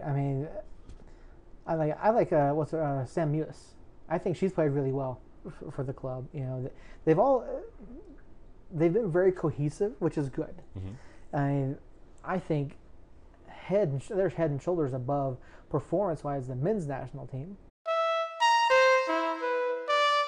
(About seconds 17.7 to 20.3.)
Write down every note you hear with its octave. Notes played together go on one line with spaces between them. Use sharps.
E5
A#5
C5
E4
B4
D5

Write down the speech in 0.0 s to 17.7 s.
I mean, I like I like uh, what's her, uh, Sam Mewis. I think she's played really well for, for the club. You know, they've all uh, they've been very cohesive, which is good. Mhm. I mean, I think head and sh- they're head and shoulders above performance wise the men's national team.